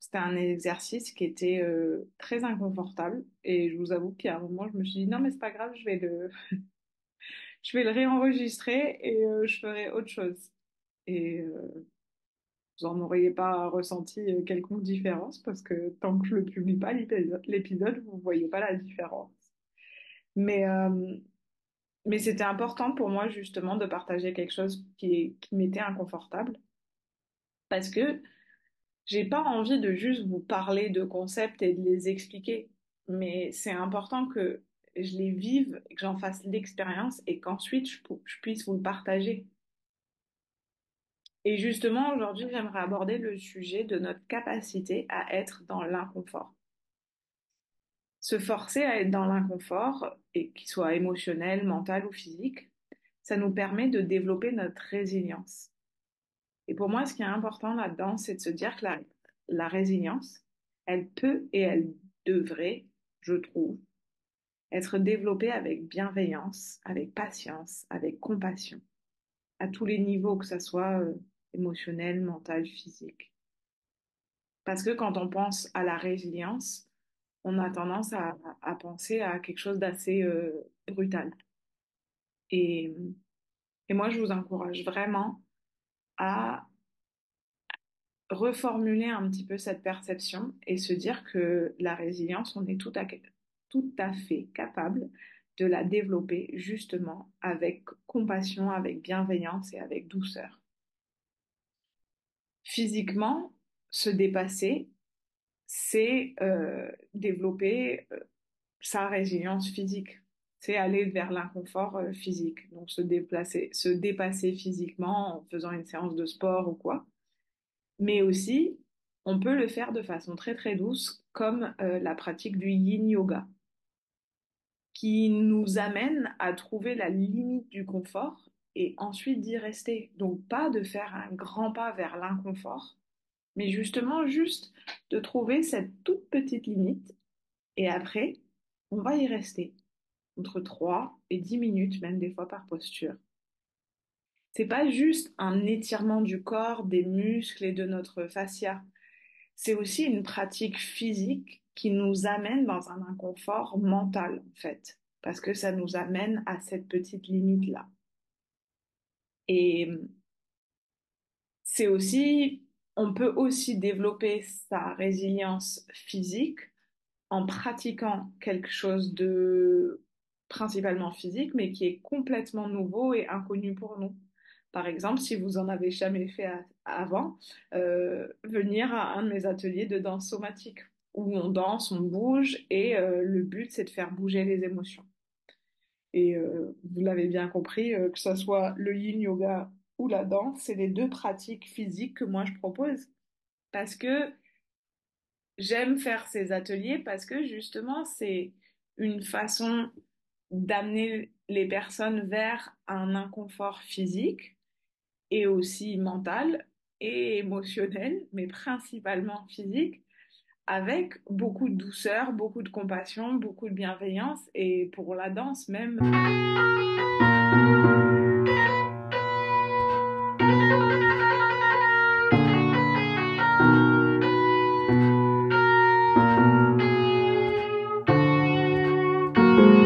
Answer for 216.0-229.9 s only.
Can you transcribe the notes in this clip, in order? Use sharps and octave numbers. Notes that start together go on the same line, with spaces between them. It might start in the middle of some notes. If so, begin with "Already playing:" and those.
Already playing: B2
F#4
G#4
A#4
G#4
B4
A#2 A#4
B2
A#2
B4
A#4
B4
B4
B2 A#4
B4
A#4
B4
A#4
B4
A#4
B4
A#4
B4
A#4
B4
A#4
B4
A#4
A#2 D3 G#4
G#4
F#4
B4
G#4
F#4
A#4
B2 D#3
B4
B2
A#4
A#2
B2
G#4
D3 F3 F#4
F#3 A#3 F#4
F3 G#3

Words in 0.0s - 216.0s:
C'était un exercice qui était euh, très inconfortable et je vous avoue qu'à un moment, je me suis dit non mais c'est pas grave, je vais le, je vais le réenregistrer et euh, je ferai autre chose. Et vous en auriez pas ressenti quelconque différence parce que tant que je le publie pas l'épisode, vous voyez pas la différence. Mais mais c'était important pour moi justement de partager quelque chose qui m'était inconfortable parce que J'ai pas envie de juste vous parler de concepts et de les expliquer, mais c'est important que je les vive, que j'en fasse l'expérience et qu'ensuite je, je puisse vous le partager. Et justement, aujourd'hui, j'aimerais aborder le sujet de notre capacité à être dans l'inconfort. Se forcer à être dans l'inconfort, et qu'il soit émotionnel, mental ou physique, ça nous permet de développer notre résilience. Et pour moi, ce qui est important là-dedans, c'est de se dire que la, résilience, elle peut et elle devrait, je trouve, être développée avec bienveillance, avec patience, avec compassion, à tous les niveaux, que ça soit euh, émotionnel, mental, physique. Parce que quand on pense à la résilience, on a tendance à, penser à quelque chose d'assez euh, brutal. Et, moi, je vous encourage vraiment à reformuler un petit peu cette perception et se dire que la résilience, on est tout à fait capable de la développer justement avec compassion, avec bienveillance et avec douceur. Physiquement, se dépasser, c'est euh, développer euh, sa résilience physique. C'est aller vers l'inconfort euh, physique. Donc se déplacer, se dépasser physiquement en faisant une séance de sport ou quoi Mais aussi, on peut le faire de façon très très douce, comme euh, la pratique du yin yoga, qui nous amène à trouver la limite du confort et ensuite d'y rester. Donc pas de faire un grand pas vers l'inconfort, mais justement juste de trouver cette toute petite limite et après, on va y rester entre 3 et 10 minutes, même des fois par posture. C'est pas juste un étirement du corps, des muscles et de notre fascia. C'est aussi une pratique physique qui nous amène dans un inconfort mental, en fait, parce que ça nous amène à cette petite limite-là. Et c'est aussi, on peut aussi développer sa résilience physique en pratiquant quelque chose de principalement physique, mais qui est complètement nouveau et inconnu pour nous. Par exemple, si vous en avez jamais fait avant, euh, venir à un de mes ateliers de danse somatique, où on danse, on bouge, et euh, le but, c'est de faire bouger les émotions. Et euh, vous l'avez bien compris, euh, que ce soit le yin yoga ou la danse, c'est les deux pratiques physiques que moi je propose. Parce que J'aime faire ces ateliers parce que justement, c'est une façon d'amener les personnes vers un inconfort physique et aussi mental et émotionnel, mais principalement physique, avec beaucoup de douceur, beaucoup de compassion, beaucoup de bienveillance et pour la danse même